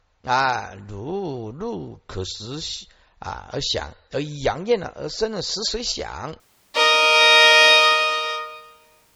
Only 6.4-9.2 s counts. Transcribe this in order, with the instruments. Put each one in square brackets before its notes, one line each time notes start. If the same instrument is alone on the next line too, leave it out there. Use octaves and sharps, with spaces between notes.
[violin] A#4 D#5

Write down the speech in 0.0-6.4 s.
啊，如露可食啊，而想而以阳焰呢，而生了食水想